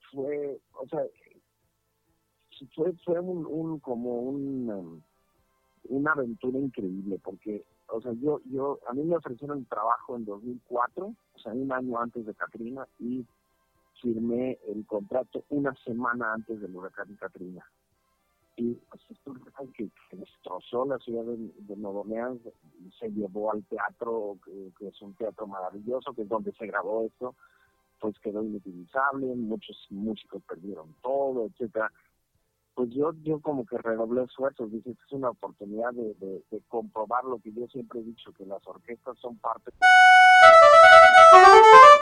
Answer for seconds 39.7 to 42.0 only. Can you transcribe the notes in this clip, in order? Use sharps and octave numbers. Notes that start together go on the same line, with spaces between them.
F#5
E5
E5
D5
E5
F#5
E5
F#5
F#5
E5
F#4
G4
A4
A4
C5
D5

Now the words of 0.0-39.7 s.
fue o sea fue fue un, como un um, una aventura increíble porque o sea, yo, yo, a mí me ofrecieron trabajo en 2004, o sea, un año antes de Katrina, y firmé el contrato una semana antes del huracán Katrina. Y pues esto que, que destrozó la ciudad de, Nuevo Orleans, se llevó al teatro, que, es un teatro maravilloso, que es donde se grabó esto, pues quedó inutilizable, muchos músicos perdieron todo, etcétera pues yo yo como que redoblé esfuerzos, dije, es una oportunidad de, comprobar lo que yo siempre he dicho, que las orquestas son parte